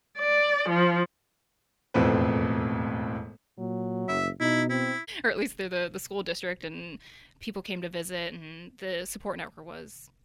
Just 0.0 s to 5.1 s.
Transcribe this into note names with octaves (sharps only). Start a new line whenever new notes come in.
D5
F3
E1 F2 A2 C4 B4
A#2 F#3
F#1 E5
B2 D#4 E4
C4 E4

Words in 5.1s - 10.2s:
or at least through the, the school district, and people came to visit. And the support network was